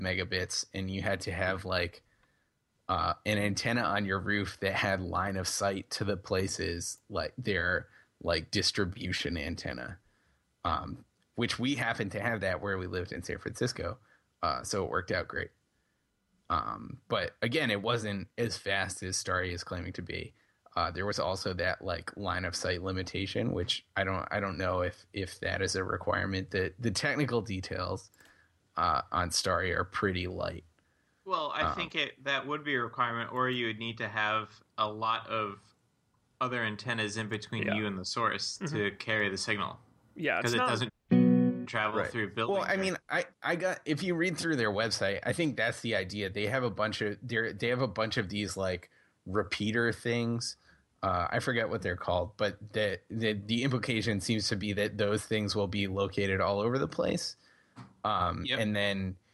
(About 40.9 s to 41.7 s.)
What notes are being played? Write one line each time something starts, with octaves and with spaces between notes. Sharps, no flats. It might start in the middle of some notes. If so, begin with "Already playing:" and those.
B2 F#3 B3